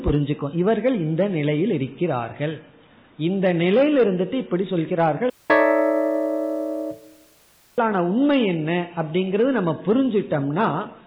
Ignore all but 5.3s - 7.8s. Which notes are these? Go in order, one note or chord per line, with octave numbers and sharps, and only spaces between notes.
D#4 A4 C#5 D5 E5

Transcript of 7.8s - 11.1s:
ஆனா உண்மை என்ன அப்படிங்கறது நம்ம புரிஞ்சிட்டோம்னா